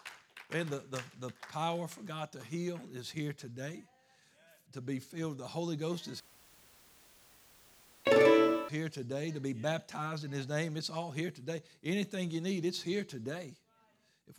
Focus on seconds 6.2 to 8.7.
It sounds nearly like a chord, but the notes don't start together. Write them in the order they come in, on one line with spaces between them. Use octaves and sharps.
C#5 A4 D4 D5 E4